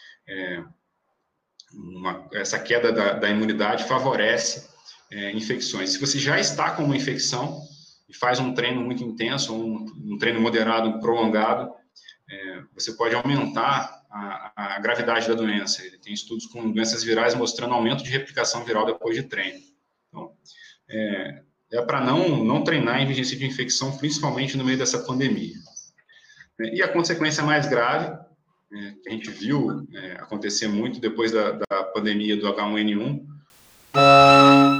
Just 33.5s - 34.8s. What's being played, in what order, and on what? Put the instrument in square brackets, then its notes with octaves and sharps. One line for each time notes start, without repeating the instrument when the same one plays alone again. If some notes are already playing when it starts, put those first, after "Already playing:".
[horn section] C#3 [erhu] E6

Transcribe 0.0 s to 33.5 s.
É, uma, essa queda da, da imunidade favorece é, infecções. Se você já está com uma infecção e faz um treino muito intenso, um, um treino moderado, prolongado, é, você pode aumentar a, a, gravidade da doença. Tem estudos com doenças virais mostrando aumento de replicação viral depois de treino. Então, é, é para não, não treinar em vigência de infecção, principalmente no meio dessa pandemia. E a consequência mais grave, é, que a gente viu é, acontecer muito depois da, da pandemia do H1N1,